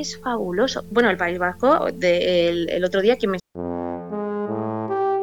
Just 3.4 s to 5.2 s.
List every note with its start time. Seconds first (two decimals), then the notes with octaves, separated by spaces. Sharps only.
3.55 F2
4.11 G#3
4.48 A2
4.89 G4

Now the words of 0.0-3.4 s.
es fabuloso. Bueno, el País Vasco, el, otro día, quien me